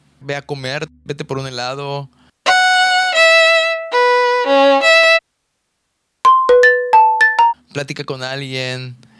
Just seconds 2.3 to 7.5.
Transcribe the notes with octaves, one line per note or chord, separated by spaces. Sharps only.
F#5
E5
B4
C#4
E5
C6
B4
A6
A5
A6
A#5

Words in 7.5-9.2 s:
platica con alguien,